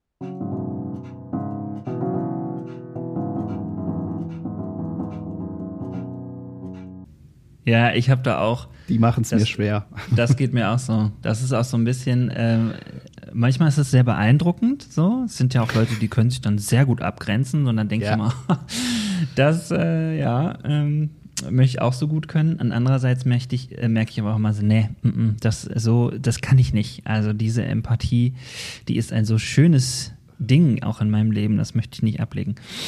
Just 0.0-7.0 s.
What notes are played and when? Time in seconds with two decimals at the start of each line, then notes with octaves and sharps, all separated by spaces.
0.21 C#3 F#3
0.41 G#2 C#3
0.51 F#2 B2
1.33 G#2 C#3
1.87 B2 E3
2.01 C#3 F#3
2.14 B2 E3
2.95 B2 E3
3.16 G#2 C#3
3.36 E2 G#2
3.49 F#2
3.63 E2
3.77 F#2
3.87 E2 G#2
3.97 F#2
4.07 E2
4.18 E2
4.45 E2 G#2
4.58 F#2
4.78 E2 G#2
4.99 E2 G#2
5.12 E2
5.26 F#2
5.40 F#2
5.60 F#2
5.80 F#2 B2
5.94 F#2 B2
6.62 F#2